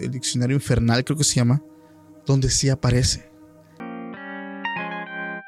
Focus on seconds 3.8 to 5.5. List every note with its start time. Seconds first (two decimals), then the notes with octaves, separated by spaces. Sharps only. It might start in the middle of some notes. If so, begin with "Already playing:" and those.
Already playing: F3 A#3 C#4 G5
4.14 G3 C#4
4.65 A#5
4.76 F3 G#3 C#4 G#5
4.91 G#5
5.06 G5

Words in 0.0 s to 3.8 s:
el diccionario infernal creo que se llama, donde sí aparece.